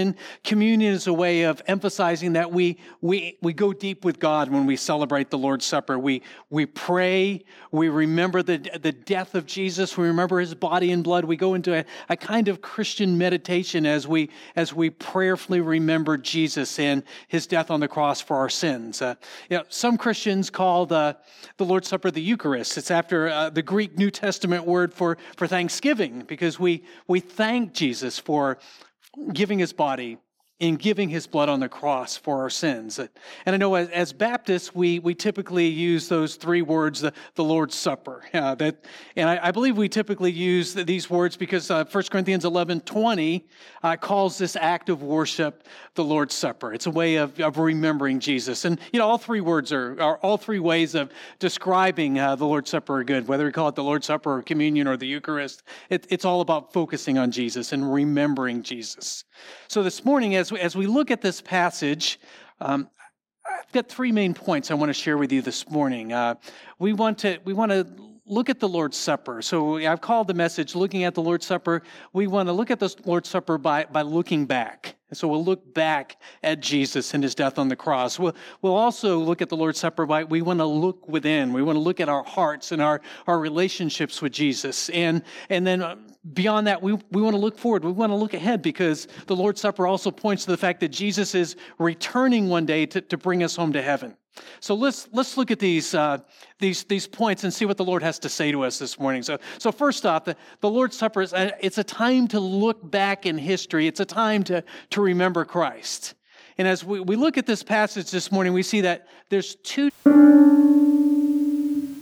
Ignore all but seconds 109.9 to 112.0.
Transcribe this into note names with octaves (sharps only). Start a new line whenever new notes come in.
C#4 D4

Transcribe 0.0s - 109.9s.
And communion is a way of emphasizing that we, we, we go deep with God when we celebrate the Lord's Supper. We, we pray. We remember the, the death of Jesus. We remember his body and blood. We go into a, a kind of Christian meditation as we, as we prayerfully remember Jesus and his death on the cross for our sins. Uh, you know, some Christians call the, the Lord's Supper the Eucharist. It's after uh, the Greek New Testament word for, for thanksgiving because we, we thank Jesus for giving his body in giving his blood on the cross for our sins. And I know as, as Baptists, we, we typically use those three words, the, the Lord's Supper. Uh, that, and I, I, believe we typically use these words because uh, 1 Corinthians 11, 20 uh, calls this act of worship the Lord's Supper. It's a way of, of remembering Jesus. And, you know, all three words are, are all three ways of describing uh, the Lord's Supper are good. Whether we call it the Lord's Supper or communion or the Eucharist, it, it's all about focusing on Jesus and remembering Jesus. So this morning, as as we look at this passage, um, I've got three main points I want to share with you this morning. Uh, we want to we want to look at the Lord's Supper. So I've called the message "Looking at the Lord's Supper." We want to look at the Lord's Supper by by looking back. And so we'll look back at Jesus and his death on the cross. We'll, we'll also look at the Lord's Supper by, we want to look within. We want to look at our hearts and our, our relationships with Jesus. And, and then uh, beyond that, we, we want to look forward. We want to look ahead because the Lord's Supper also points to the fact that Jesus is returning one day to, to bring us home to heaven. So let's let's look at these uh, these these points and see what the Lord has to say to us this morning. So so first off, the, the Lord's Supper is a, it's a time to look back in history. It's a time to to remember Christ. And as we, we look at this passage this morning, we see that there's two